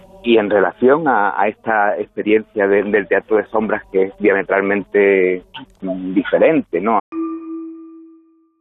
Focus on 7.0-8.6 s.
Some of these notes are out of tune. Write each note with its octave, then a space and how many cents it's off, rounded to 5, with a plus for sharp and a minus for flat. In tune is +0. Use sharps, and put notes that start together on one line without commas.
E4 -20